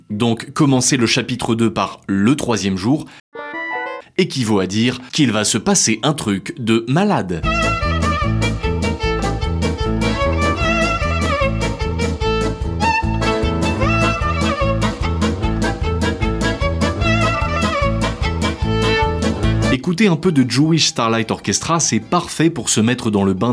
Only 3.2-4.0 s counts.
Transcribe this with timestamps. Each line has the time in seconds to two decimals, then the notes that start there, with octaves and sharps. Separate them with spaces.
3.35 D4 A#4 D5
3.53 E4 B5
3.71 B4 F#5 A5
3.86 C5 C#5